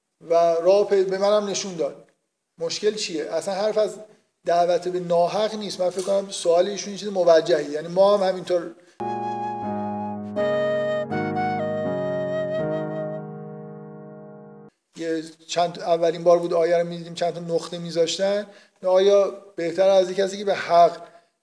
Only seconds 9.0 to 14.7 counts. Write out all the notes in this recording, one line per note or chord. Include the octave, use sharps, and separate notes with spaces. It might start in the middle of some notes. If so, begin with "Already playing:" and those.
Already playing: A#2 G#3 F#4 G#5
G#2 G#3 D#4 F#4
C#3 A#3 C#4 G#4 D#5
G#2 D#3 A#3 F#4 A#4 F#5
F#5
D#5
C#3 F#3 C#4
D#3 G#3 D#4 F#4 A#4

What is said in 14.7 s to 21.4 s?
یه چند اولین بار بود آیه رو می‌دیدیم چند تا نقطه میذاشتن. آیا بهتر از کسی که به حق